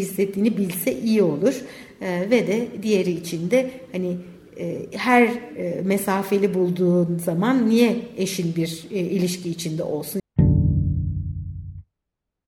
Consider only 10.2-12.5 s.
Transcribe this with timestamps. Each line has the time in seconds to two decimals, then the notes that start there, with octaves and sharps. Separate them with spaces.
10.38 F#1 B1 E2 D3